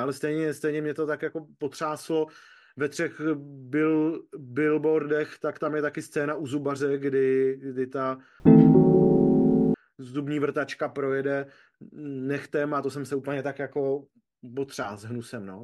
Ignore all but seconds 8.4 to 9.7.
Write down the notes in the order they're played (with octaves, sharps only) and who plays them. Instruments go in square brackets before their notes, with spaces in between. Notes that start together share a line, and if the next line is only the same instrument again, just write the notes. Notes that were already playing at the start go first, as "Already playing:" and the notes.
[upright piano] D#3 [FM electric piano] E3 A3 C4 E4 A4
[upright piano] F#3
F#3
G#3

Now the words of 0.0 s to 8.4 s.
ale stejně, stejně mě to tak jako potřáslo, ve třech byl, billboardech, tak tam je taky scéna u zubaře, kdy, kdy ta